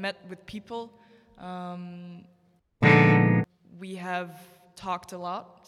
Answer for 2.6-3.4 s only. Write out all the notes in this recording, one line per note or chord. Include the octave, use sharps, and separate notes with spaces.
A#2 D3 F3 G#3 B3 D#4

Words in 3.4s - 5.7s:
we have talked a lot,